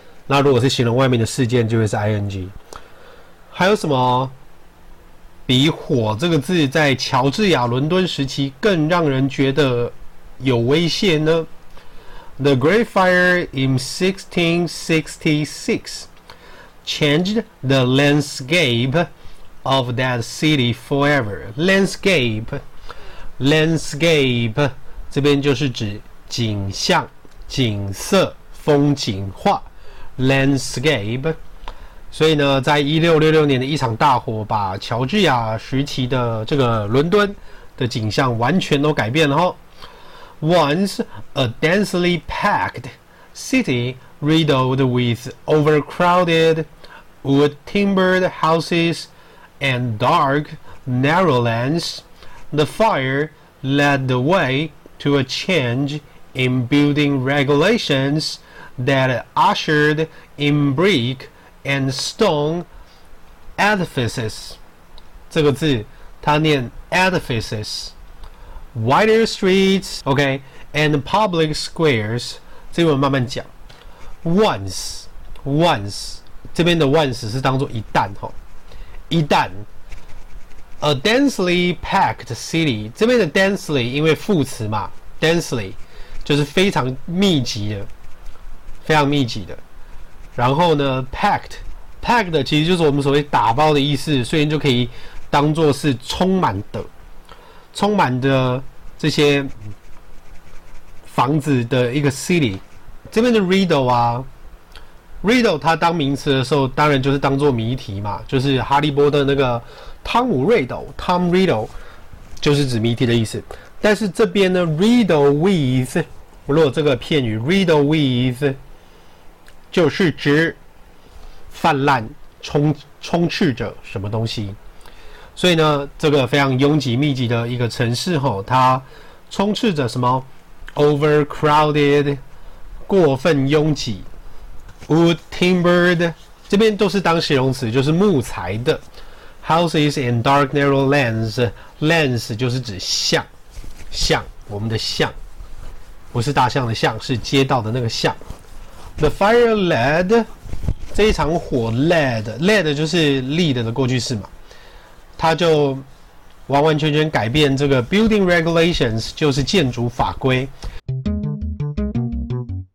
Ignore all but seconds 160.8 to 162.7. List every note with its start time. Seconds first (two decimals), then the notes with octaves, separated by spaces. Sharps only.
160.88 C3
161.06 D#2 G#3
161.23 D3
161.41 D#2
161.60 D3
161.77 C2 G#3
161.95 B2 A#3
162.12 C2
162.30 B2
162.49 F#2